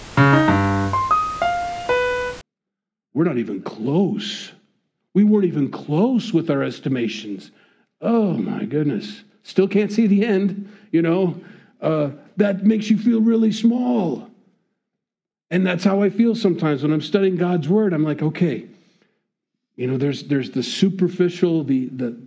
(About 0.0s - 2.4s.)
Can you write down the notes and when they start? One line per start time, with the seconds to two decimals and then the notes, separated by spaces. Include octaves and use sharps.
0.17 C#3
0.33 D#4
0.48 G2
0.93 C6
1.11 D#6
1.42 F5
1.89 B4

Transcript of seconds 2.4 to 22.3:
we're not even close. We weren't even close with our estimations. Oh my goodness. Still can't see the end, you know. Uh, that makes you feel really small. And that's how I feel sometimes when I'm studying God's word. I'm like, okay, you know, there's there's the superficial, the the